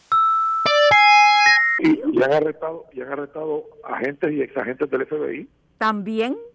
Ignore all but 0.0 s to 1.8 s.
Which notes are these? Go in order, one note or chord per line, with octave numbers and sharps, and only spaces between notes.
E6
D5
G#5 C7
A#6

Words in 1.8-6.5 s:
y, y, han arrestado y han arrestado agentes y exagentes del FBI. También,